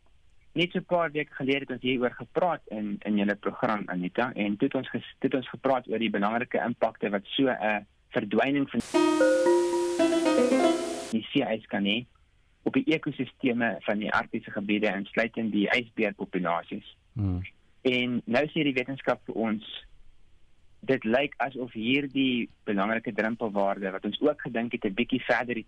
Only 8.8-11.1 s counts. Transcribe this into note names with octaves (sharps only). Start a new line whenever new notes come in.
D#4 F4
C5
F4
F4
C#4 E4
E4
D#4 C5
B3
C4 G#4
F4
E4